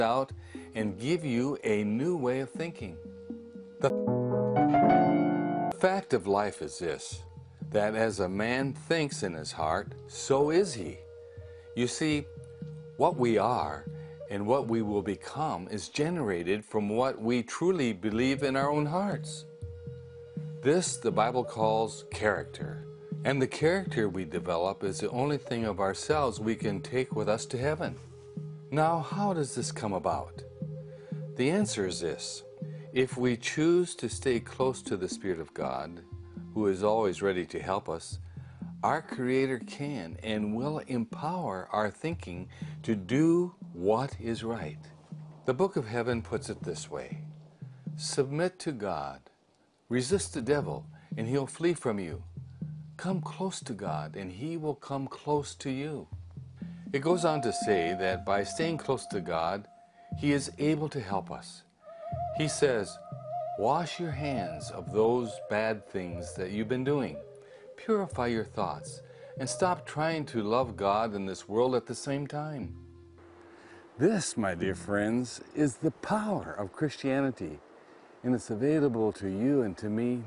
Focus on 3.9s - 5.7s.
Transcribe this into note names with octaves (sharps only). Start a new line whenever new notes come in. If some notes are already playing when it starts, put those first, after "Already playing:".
Already playing: G#3 B3
B2
G#3 B3
D3 F#5
F5
F3 A3 C#4
F#5
D3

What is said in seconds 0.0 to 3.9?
out and give you a new way of thinking. The